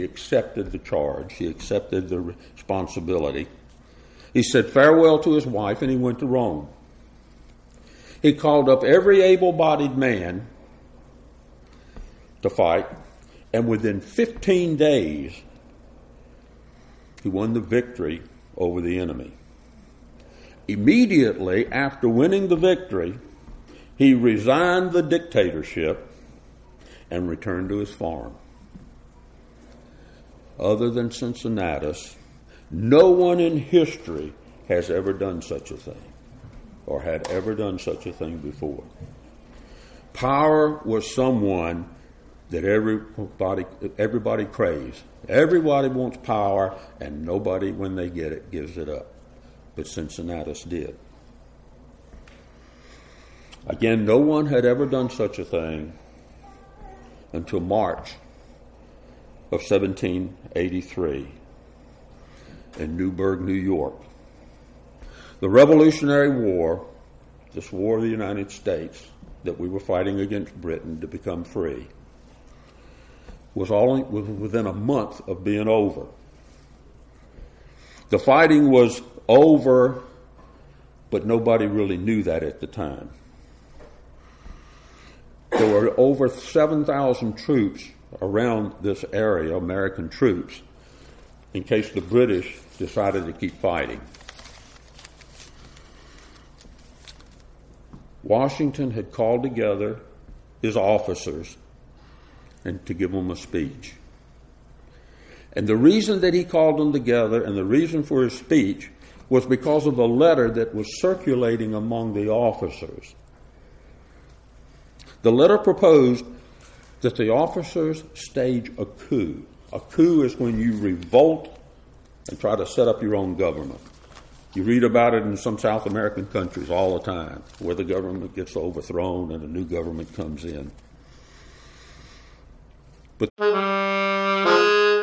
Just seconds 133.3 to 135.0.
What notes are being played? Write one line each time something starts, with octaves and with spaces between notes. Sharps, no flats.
G#3
G3
F3 G#3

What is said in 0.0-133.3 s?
accepted the charge, he accepted the responsibility. He said farewell to his wife and he went to Rome. He called up every able bodied man to fight, and within 15 days, he won the victory over the enemy. Immediately after winning the victory, he resigned the dictatorship and returned to his farm. other than Cincinnatus, no one in history has ever done such a thing or had ever done such a thing before. Power was someone that everybody, everybody craves. Everybody wants power, and nobody, when they get it, gives it up. But Cincinnatus did. Again, no one had ever done such a thing until March of 1783 in Newburgh, New York. The Revolutionary War, this war of the United States that we were fighting against Britain to become free, was all was within a month of being over. The fighting was over, but nobody really knew that at the time. There were over 7,000 troops around this area, American troops, in case the British decided to keep fighting. Washington had called together his officers and to give them a speech. And the reason that he called them together and the reason for his speech was because of a letter that was circulating among the officers. The letter proposed that the officers stage a coup. A coup is when you revolt and try to set up your own government. You read about it in some South American countries all the time, where the government gets overthrown and a new government comes in. But